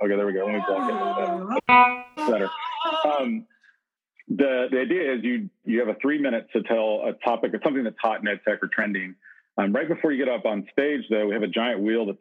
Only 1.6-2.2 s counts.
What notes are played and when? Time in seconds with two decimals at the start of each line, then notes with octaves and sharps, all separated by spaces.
1.69 B3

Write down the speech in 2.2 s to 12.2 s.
That's better. Um, the the idea is you you have a three minutes to tell a topic or something that's hot in ed tech or trending. Um, right before you get up on stage, though, we have a giant wheel that's